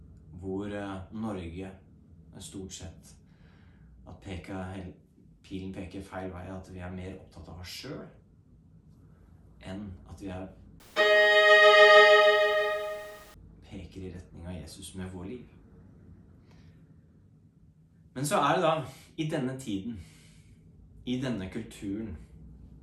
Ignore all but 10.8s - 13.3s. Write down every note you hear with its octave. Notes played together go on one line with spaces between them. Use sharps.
G#4 D#5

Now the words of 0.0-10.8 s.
hvor uh, Norge stort sett at peker, pilen peker feil vei, at vi er mer opptatt av oss sjøl enn at vi er,